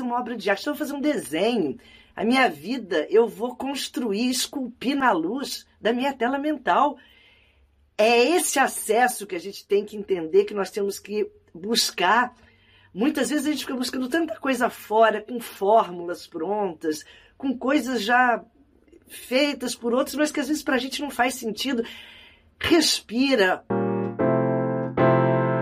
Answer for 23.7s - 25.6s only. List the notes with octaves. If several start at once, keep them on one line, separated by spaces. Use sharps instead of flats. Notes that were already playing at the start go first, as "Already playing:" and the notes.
Already playing: A#2 G3 A#3 C#4
C3 F3 A3 C4 E4
C3 F3 A3 C4 E4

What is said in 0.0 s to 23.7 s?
uma obra de arte, eu vou fazer um desenho. A minha vida eu vou construir, esculpir na luz da minha tela mental. É esse acesso que a gente tem que entender, que nós temos que buscar. Muitas vezes a gente fica buscando tanta coisa fora, com fórmulas prontas, com coisas já feitas por outros, mas que às vezes para a gente não faz sentido. Respira,